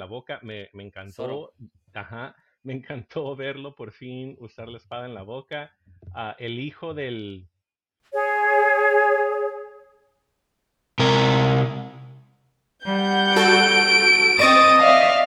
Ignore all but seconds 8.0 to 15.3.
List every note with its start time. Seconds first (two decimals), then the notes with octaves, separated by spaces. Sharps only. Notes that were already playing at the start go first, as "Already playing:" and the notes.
8.13 G#4 C#5
10.99 C3 A#4
12.86 G3 F#5 G6
13.36 F#4 A4 D7
14.39 C4 D#5 C#6 D#6 A6 E7
14.81 D5 E5 F5